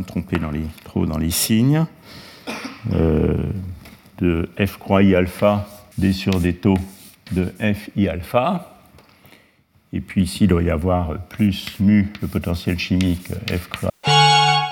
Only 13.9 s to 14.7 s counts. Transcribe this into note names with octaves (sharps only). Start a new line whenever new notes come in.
D3 F#5 G#5 C#6 F6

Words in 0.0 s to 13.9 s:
tromper dans les, trop dans les signes. Euh, de f croix i alpha d sur des taux de f i alpha. Et puis ici, il doit y avoir plus mu, le potentiel chimique, f